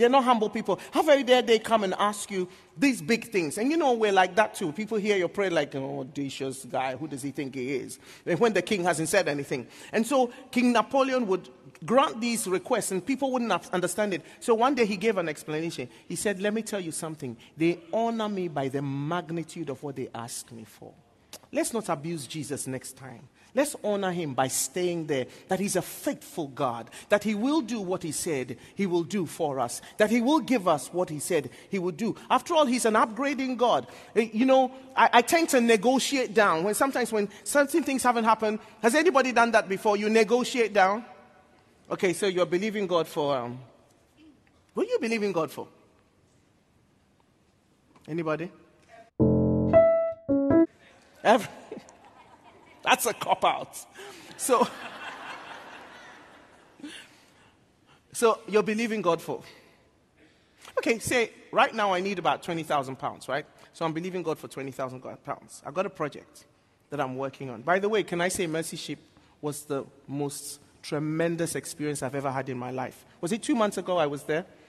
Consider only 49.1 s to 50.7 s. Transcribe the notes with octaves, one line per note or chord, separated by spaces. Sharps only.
F1
E5
C#4
E4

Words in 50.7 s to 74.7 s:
Everything. That's a cop out. So, so you're believing God for. Okay, say right now I need about 20,000 pounds, right? So I'm believing God for 20,000 pounds. I've got a project that I'm working on. By the way, can I say Mercy Ship was the most tremendous experience I've ever had in my life? Was it two months ago I was there?